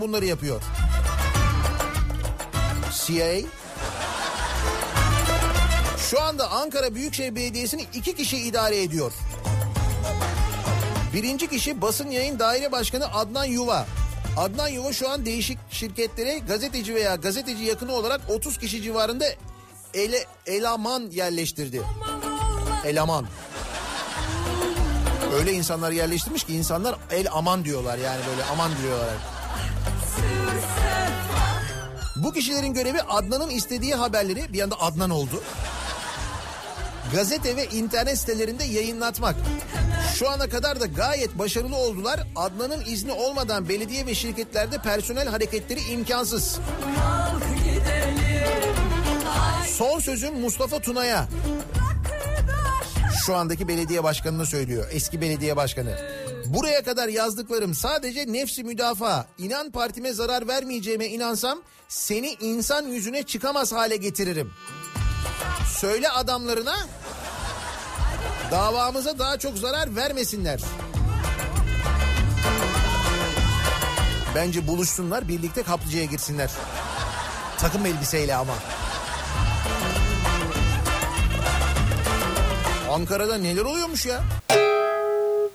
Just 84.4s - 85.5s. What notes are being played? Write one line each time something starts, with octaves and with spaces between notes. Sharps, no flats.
G#4 A#4 E5 G5